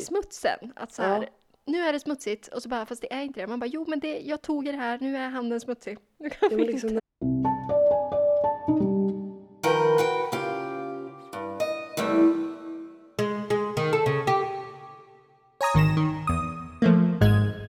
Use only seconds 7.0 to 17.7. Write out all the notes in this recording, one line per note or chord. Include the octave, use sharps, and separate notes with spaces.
C2
A5
D5
G#5
D5
A5
D#4
G3
D#3 F3 A#4 B4 G5
F#4 B4 G5
C#3 F4 G4
G2
D#5
E2 C3 G3 A3
G#3
G#3
D#3
A4
C#3
G4
C#5 G#5 A#5 D#6
G#1 D#3 A#6 E7
D#3
E2 D#6
F3 A3 A#3
G#1 G#2 G#3 G#6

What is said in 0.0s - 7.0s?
smutsen. Att så här, Ja. nu är det smutsigt och så bara, fast det är inte det. Man bara, jo men det, jag tog det här, nu är handen smutsig. Nu kan ja, men liksom inte.